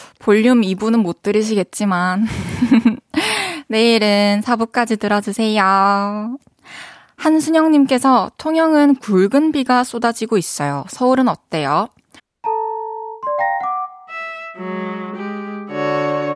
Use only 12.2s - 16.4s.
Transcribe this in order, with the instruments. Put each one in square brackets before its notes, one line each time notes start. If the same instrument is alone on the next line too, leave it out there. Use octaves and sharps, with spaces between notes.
[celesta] A4 A5 A#5
D5 C6
F5 G5 A#5 A#6
F#5 D6
[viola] E5
F#3 G#3
G#3 G4
[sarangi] D3 [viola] F#4 C#5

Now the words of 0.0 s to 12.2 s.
볼륨 2부는 못 들으시겠지만 내일은 4부까지 들어주세요. 한순영님께서 통영은 굵은 비가 쏟아지고 있어요. 서울은 어때요?